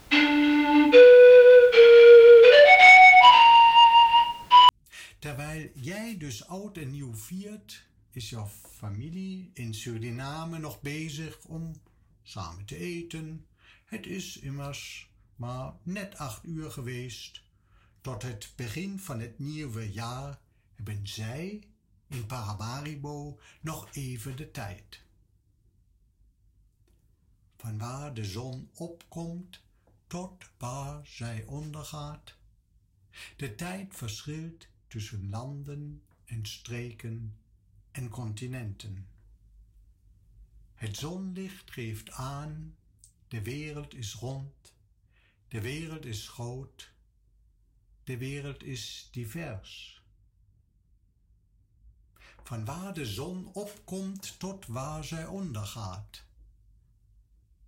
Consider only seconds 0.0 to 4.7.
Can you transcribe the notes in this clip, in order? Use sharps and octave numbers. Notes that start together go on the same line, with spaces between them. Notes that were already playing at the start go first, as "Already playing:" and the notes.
D4
B4
A#4
B4
D5
F#5
F#5
B5
A#5
B5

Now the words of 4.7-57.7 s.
Terwijl jij dus oud en nieuw viert, is jouw familie in Suriname nog bezig om samen te eten. Het is immers maar net acht uur geweest. Tot het begin van het nieuwe jaar hebben zij in Paramaribo nog even de tijd van waar de zon opkomt tot waar zij ondergaat. De tijd verschilt tussen landen en streken en continenten. Het zonlicht geeft aan, de wereld is rond, de wereld is groot, de wereld is divers. Van waar de zon opkomt tot waar zij ondergaat.